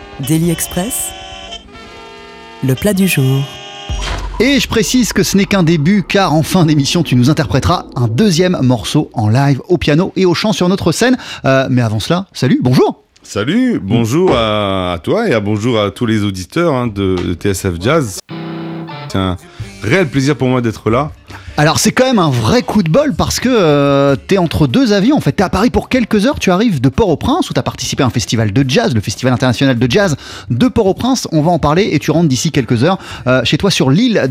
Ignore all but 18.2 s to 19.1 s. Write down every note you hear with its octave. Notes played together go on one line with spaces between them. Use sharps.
E3 G3
C#3 D5 A5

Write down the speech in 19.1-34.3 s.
C'est un réel plaisir pour moi d'être là. Alors c'est quand même un vrai coup de bol parce que euh, t'es entre deux avions en fait. T'es à Paris pour quelques heures, tu arrives de Port-au-Prince où t'as participé à un festival de jazz, le Festival international de jazz de Port-au-Prince. On va en parler et tu rentres d'ici quelques heures euh, chez toi sur l'île